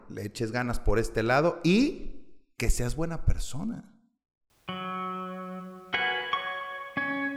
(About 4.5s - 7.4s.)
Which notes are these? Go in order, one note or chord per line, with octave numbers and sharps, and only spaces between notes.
F#3
F#4 A#4 B4 F#5 G#5
C#5 C#6
C#4 C#5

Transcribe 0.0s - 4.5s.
eches ganas por este lado y que seas buena persona.